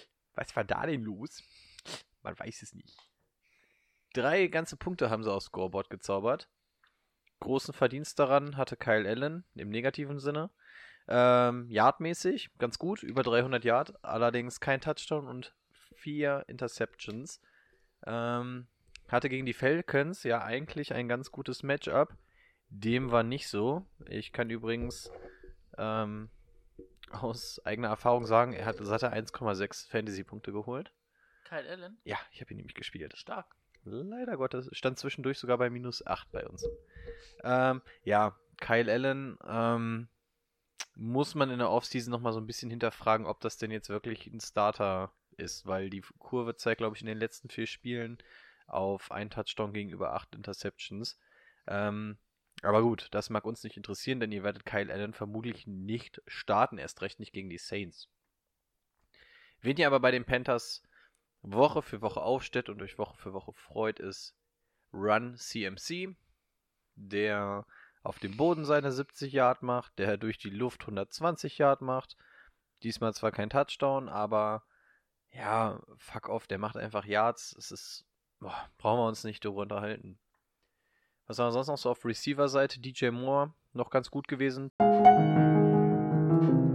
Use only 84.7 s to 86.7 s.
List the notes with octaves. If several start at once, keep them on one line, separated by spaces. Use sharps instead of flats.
G#3 F5
G#3
F#5
D#3
D#3
G#3
G#3
D#3
D#3
E3
C3